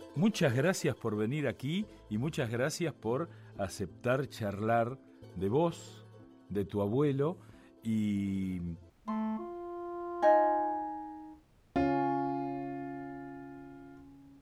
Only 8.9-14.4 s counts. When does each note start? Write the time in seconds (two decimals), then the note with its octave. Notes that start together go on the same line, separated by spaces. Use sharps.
9.08 A3 C6
9.39 F4
10.22 D#4 G#5
11.76 C#4 F4